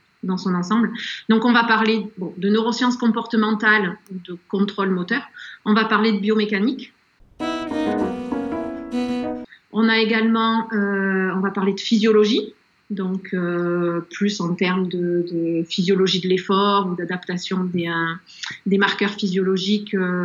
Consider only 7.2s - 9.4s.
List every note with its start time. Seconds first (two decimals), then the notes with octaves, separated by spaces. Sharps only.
7.40 B3 D#4 E4
7.71 A#3 C#4 D#4
7.86 G#3 B3
8.01 F#3 A#3 B3
8.32 A#3 C#4
8.52 C#4 E4
8.92 B3
9.23 B3 D#4